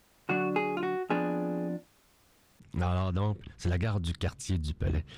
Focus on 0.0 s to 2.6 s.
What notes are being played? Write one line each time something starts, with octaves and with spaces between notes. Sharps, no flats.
D3 F#3 D4 F#4
G#4
F4
F#4
F2 F3 B3 D4 G#4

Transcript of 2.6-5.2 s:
Alors donc, c'est la gare du quartier du palais.